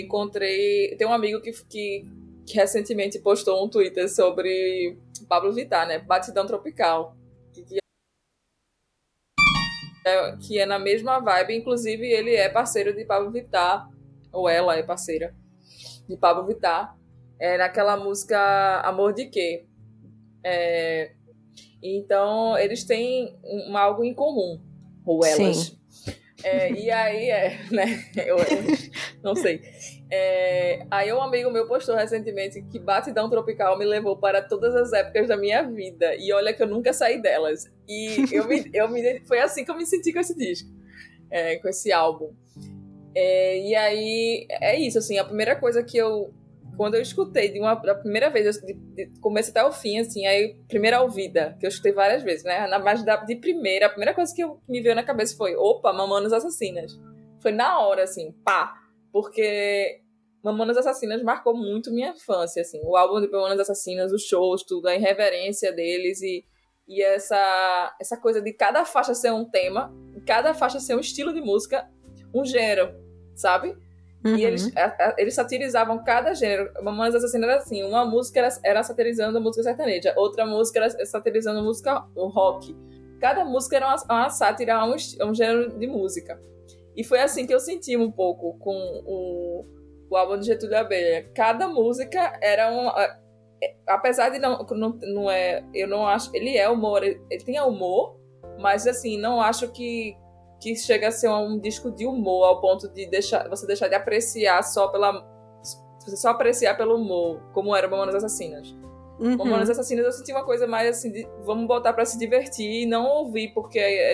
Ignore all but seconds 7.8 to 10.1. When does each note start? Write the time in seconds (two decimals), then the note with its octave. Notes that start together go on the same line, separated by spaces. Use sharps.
9.38 D6
9.46 C#6
9.55 A#5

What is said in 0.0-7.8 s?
encontrei. Tem um amigo que, que, que recentemente postou um Twitter sobre Pablo Vittar, né? Batidão Tropical que